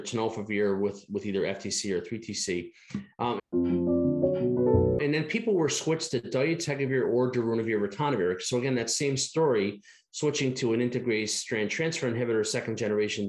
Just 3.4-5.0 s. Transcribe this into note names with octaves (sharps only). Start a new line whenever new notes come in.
F2 F4
F3
F2 D5
D3
F#3 C#5
B2
B2 B4
A4
B1 B4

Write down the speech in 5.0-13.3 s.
and then people were switched to dolutegravir or darunavir ritonavir. So again, that same story, switching to an integrase strand transfer inhibitor, second generation